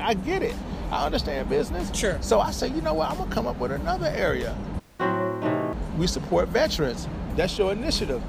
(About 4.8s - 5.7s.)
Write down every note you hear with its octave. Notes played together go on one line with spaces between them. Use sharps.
A2 F#3 C4 F#4
C3 E3 A3 D#4